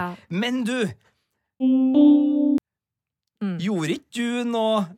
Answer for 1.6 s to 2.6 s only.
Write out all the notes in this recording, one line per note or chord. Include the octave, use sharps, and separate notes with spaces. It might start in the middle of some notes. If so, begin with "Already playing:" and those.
Already playing: C4
D4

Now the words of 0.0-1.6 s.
Ja. Men du!